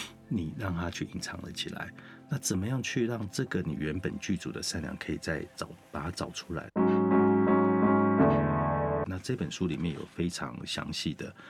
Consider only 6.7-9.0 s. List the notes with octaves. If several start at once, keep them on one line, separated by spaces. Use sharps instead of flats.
G#2 F#3 C#4
G#2 F#3 C#4
G#2 F#3 C#4
G#2 F#3 C#4
E2 D3 A3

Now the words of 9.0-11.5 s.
那这本书里面有非常详细的